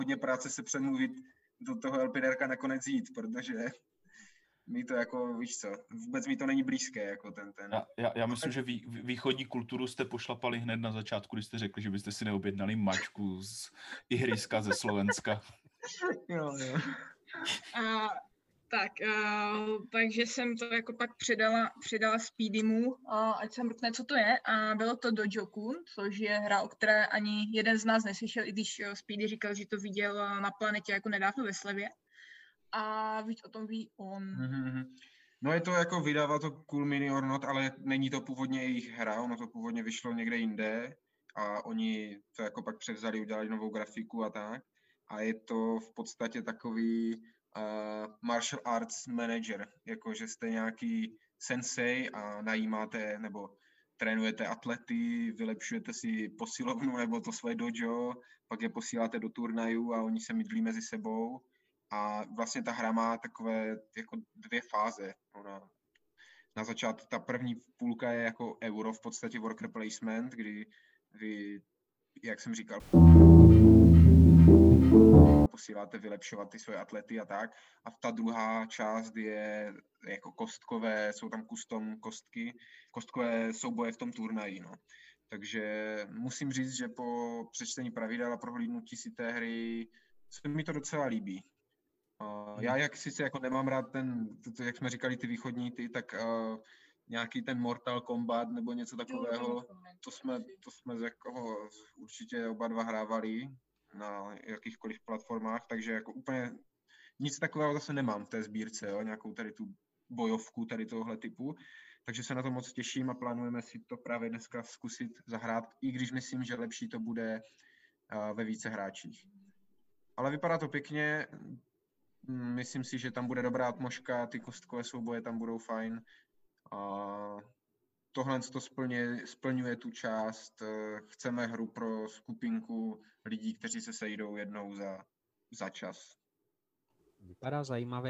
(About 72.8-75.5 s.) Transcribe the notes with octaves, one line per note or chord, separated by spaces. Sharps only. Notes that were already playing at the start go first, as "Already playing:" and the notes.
E2
E3 G3
A2
A3 C4 E4
E2
C3 G3
E2
E3 G3
C3
A3 E4
D2